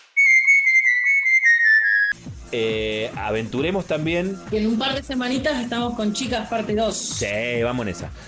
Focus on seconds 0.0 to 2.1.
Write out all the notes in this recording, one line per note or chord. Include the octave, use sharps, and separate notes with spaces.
C#7
C7
C#7
C7
B6
C#7
C7
A#6
A6
G#6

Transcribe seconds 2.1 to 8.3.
eh, aventuremos también. Y en un par de semanitas estamos con Chicas parte 2. Sí, vamos en esa.